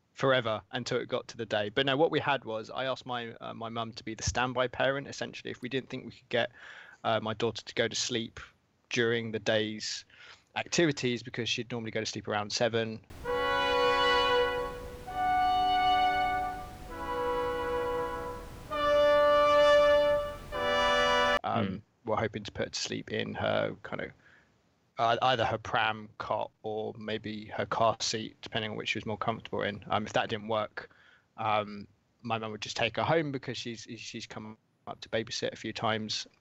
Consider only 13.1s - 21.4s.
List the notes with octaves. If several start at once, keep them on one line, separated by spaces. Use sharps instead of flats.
C#4 F#4 B4
D4 G4 D5 F#5
C#4 E4 B4
D4 A4 D5
B3 E4 G4 B4 D5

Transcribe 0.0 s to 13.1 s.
forever until it got to the day. But no, what we had was I asked my uh, my mum to be the standby parent. Essentially, if we didn't think we could get uh, my daughter to go to sleep during the day's activities because she'd normally go to sleep around seven.